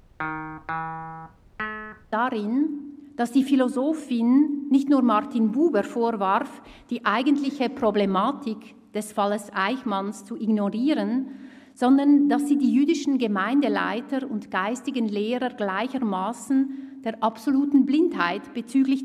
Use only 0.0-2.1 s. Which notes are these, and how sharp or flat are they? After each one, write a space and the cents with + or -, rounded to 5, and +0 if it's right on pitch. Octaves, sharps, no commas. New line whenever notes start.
D#3 +5
E3 -35
A3 -45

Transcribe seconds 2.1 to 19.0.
darin, dass die Philosophin nicht nur Martin Buber vorwarf, die eigentliche Problematik des Falles Eichmanns zu ignorieren, sondern dass sie die jüdischen Gemeindeleiter und geistigen Lehrer gleichermaßen der absoluten Blindheit bezüglich